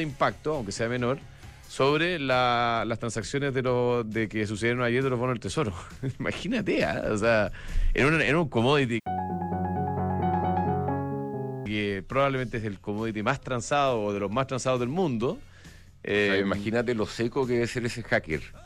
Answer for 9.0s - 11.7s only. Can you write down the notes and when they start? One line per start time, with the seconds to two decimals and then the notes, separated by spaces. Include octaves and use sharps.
9.06 F#2 F#5
9.18 G#5
9.30 F3 F#5
9.41 G#5
9.52 F#2 F#5
9.65 G#5
9.75 C#3 F#5
9.87 G#5
9.97 F#2 F#5
10.10 G#5
10.19 F3 F#5
10.33 G#5
10.43 F#2 F#5
10.57 G#5
10.65 C#3 F#5
10.88 C#4 G#5
11.11 G#3
11.33 C3